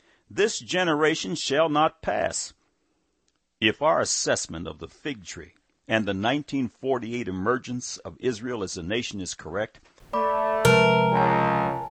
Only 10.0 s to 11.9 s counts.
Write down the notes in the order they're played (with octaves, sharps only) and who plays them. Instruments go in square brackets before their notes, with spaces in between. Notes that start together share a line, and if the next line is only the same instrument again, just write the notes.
[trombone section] A3 [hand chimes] D5 B5 D6
[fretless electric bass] C3 F3 G#3 [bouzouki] A#4 [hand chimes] B4 E5 A5
[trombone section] C#2 [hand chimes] G#5 A5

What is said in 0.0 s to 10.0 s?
This generation shall not pass. If our assessment of the fig tree and the 1948 emergence of Israel as a nation is correct,